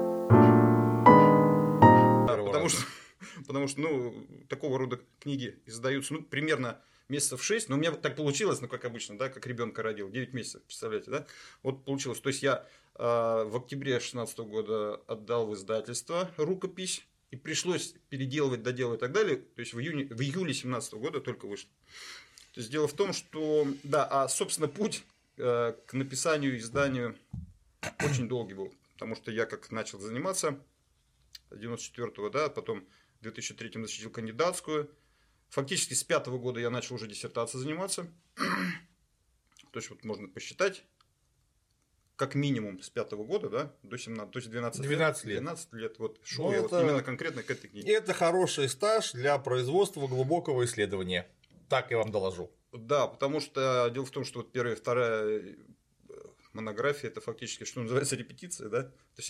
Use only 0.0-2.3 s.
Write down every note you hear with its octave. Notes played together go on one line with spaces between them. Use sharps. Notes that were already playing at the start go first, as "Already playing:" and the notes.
Already playing: F3 A3 C4
A#2 F#3 A3 D4
D#3 G#3 B3 D4 B5
A#2 G3 C4 D#4 A#5